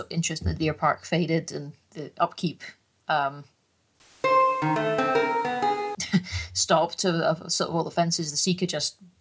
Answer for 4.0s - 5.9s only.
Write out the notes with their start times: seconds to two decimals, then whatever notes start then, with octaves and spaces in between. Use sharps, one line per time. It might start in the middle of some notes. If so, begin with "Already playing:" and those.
4.24 C5
4.62 D#3
4.76 A3
4.98 C4
5.15 A#4
5.45 B3
5.62 G#4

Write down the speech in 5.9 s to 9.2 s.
stopped of, of sort of all the fences, the Sika just